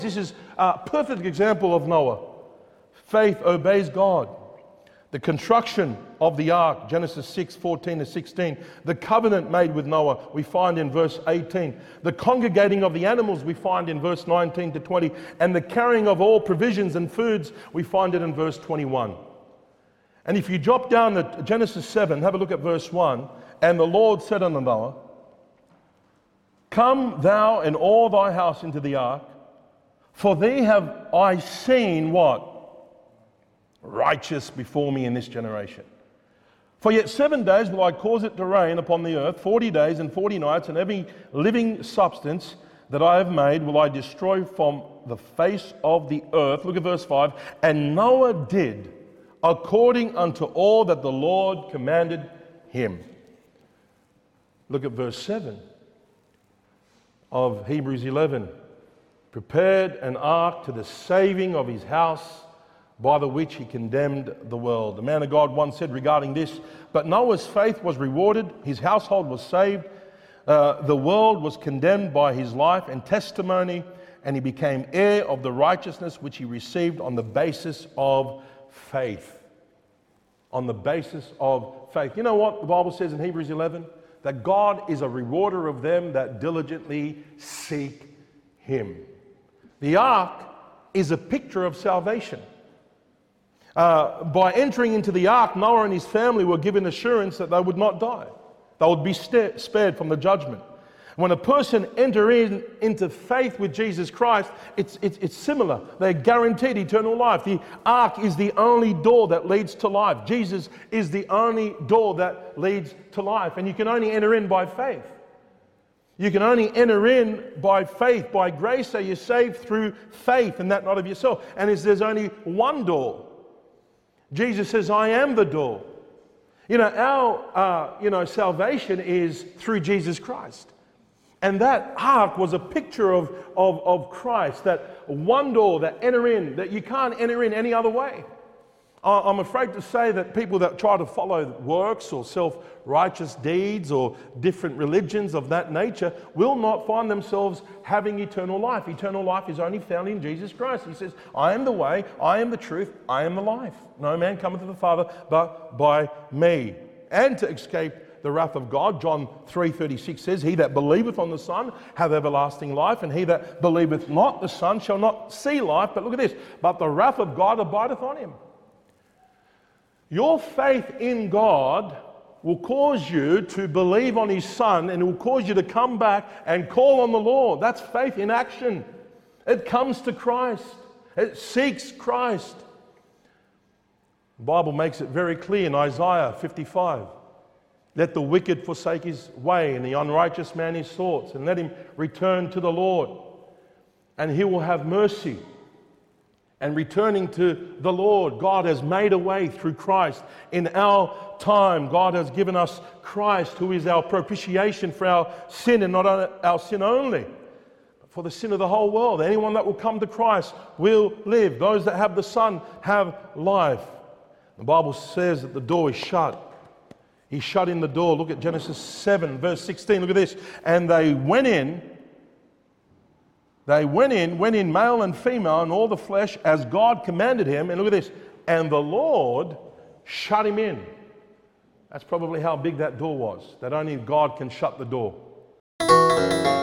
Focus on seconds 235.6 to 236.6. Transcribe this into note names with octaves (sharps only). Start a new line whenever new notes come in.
E4
E3 F#4
E4
F#2
E4
C#3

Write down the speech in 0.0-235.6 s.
This is a perfect example of Noah. Faith obeys God the construction of the ark, Genesis 6 14 to 16, the covenant made with Noah, we find in verse 18, the congregating of the animals, we find in verse 19 to 20, and the carrying of all provisions and foods, we find it in verse 21. And if you drop down to Genesis 7, have a look at verse 1, and the Lord said unto Noah, Come thou and all thy house into the ark, for thee have I seen what? Righteous before me in this generation. For yet seven days will I cause it to rain upon the earth, forty days and forty nights, and every living substance that I have made will I destroy from the face of the earth. Look at verse 5. And Noah did according unto all that the Lord commanded him. Look at verse 7 of Hebrews 11. Prepared an ark to the saving of his house by the which he condemned the world. The man of God once said regarding this, but Noah's faith was rewarded, his household was saved, uh, the world was condemned by his life and testimony, and he became heir of the righteousness which he received on the basis of faith. On the basis of faith. You know what the Bible says in Hebrews 11? That God is a rewarder of them that diligently seek him. The ark is a picture of salvation. Uh, by entering into the ark, Noah and his family were given assurance that they would not die. They would be spared from the judgment. When a person enter in, into faith with Jesus Christ, it's, it's, it's similar. They're guaranteed eternal life. The ark is the only door that leads to life. Jesus is the only door that leads to life. And you can only enter in by faith. You can only enter in by faith, by grace. So you're saved through faith and that not of yourself. And there's only one door. Jesus says, I am the door. You know, our uh, you know, salvation is through Jesus Christ. And that ark was a picture of, of, of Christ, that one door that enter in, that you can't enter in any other way. I'm afraid to say that people that try to follow works or self righteous deeds or different religions of that nature will not find themselves having eternal life. Eternal life is only found in Jesus Christ. He says, I am the way, I am the truth, I am the life. No man cometh to the Father but by me. And to escape the wrath of God. John 3:36 says, "He that believeth on the Son hath everlasting life, and he that believeth not the Son shall not see life." But look at this, "But the wrath of God abideth on him." Your faith in God will cause you to believe on his son and it will cause you to come back and call on the Lord. That's faith in action. It comes to Christ. It seeks Christ. The Bible makes it very clear in Isaiah 55. Let the wicked forsake his way, and the unrighteous man his thoughts, and let him return to the Lord, and he will have mercy. And returning to the Lord, God has made a way through Christ. In our time, God has given us Christ, who is our propitiation for our sin, and not our sin only, but for the sin of the whole world. Anyone that will come to Christ will live. Those that have the Son have life. The Bible says that the door is shut he shut in the door. Look at Genesis 7, verse 16. Look at this. And they went in. They went in, went in male and female, and all the flesh as God commanded him. And look at this. And the Lord shut him in. That's probably how big that door was, that only God can shut the door.